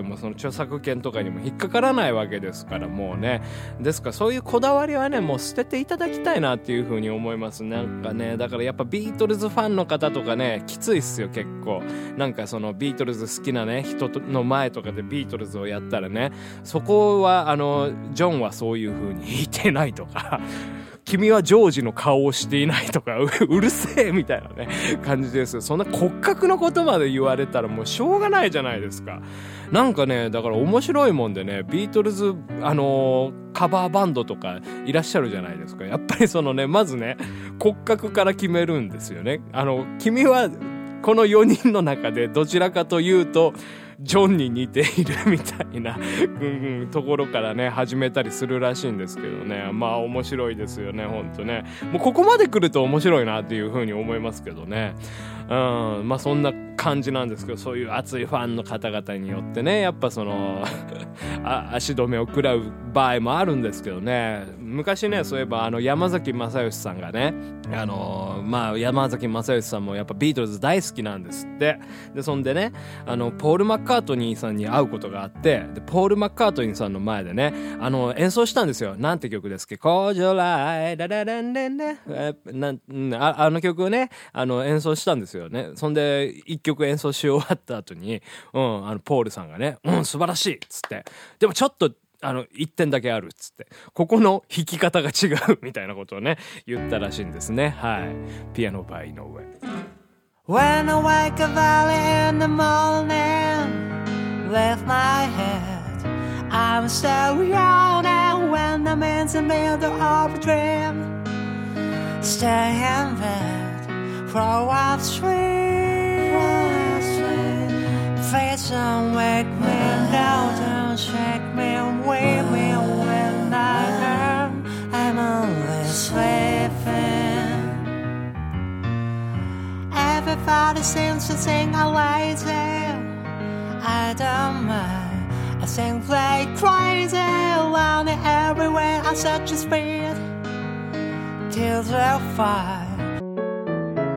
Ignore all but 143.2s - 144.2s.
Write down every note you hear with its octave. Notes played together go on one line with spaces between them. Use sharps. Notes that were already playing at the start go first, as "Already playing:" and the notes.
Already playing: F#3
A3 C#5
E2 D5
C#3 E5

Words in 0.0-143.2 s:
もうその著作権とかにも引っかからないわけですから、もうね。ですからそういうこだわりはね、もう捨てていただきたいなっていう風に思います。なんかね、だからやっぱビートルズファンの方とかね、きついっすよ、結構。なんかそのビートルズ好きなね、人の前とかでビートルズをやったらね、そこはあの、ジョンはそういう風に言ってないとか、君はジョージの顔をしていないとか、うるせえみたいなね、感じです。そんな骨格のことまで言われたらもうしょうがないじゃないですか。なんかね、だから面白いもんでね、ビートルズ、あのー、カバーバンドとかいらっしゃるじゃないですか。やっぱりそのね、まずね、骨格から決めるんですよね。あの、君は、この4人の中でどちらかというと、ジョンに似ているみたいな、うん、ところからね、始めたりするらしいんですけどね。まあ面白いですよね、ほんとね。もうここまで来ると面白いなっていうふうに思いますけどね。うん、まあそんな感じなんですけど、そういう熱いファンの方々によってね、やっぱそのあ、足止めを食らう場合もあるんですけどね。昔ねそういえばあの山崎正義さんがねあのまあ山崎正義さんもやっぱビートルズ大好きなんですって。でそんでねあのポール・マッカートニーさんに会うことがあってでポール・マッカートニーさんの前でねあの演奏したんですよ。なんて曲ですっけ？工場来ララランレンねなんああの曲をねあの演奏したんですよねそんで一曲演奏し終わった後に、うん、あのポールさんがねうん素晴らしいっつってでもちょっとあの、一点だけあるっつって、ここの弾き方が違うみたいなことをね、言ったらしいんですね。はい。ピアノバイの上。When I wake up early in the morning, lift my head, I'm still young and when I'm in the middle of a dream, stay in bed, throw up stream, on wake me down, don't shake me, wake me when I am, I'm only sleeping. Everybody seems to think I'm lazy. I don't mind. I think they crazy around everywhere at such a speed. Till they're fine,